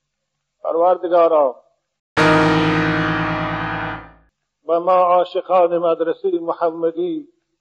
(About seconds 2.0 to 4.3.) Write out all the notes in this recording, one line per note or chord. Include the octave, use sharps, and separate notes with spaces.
A1 F2 D#3 E3 A#4 D#5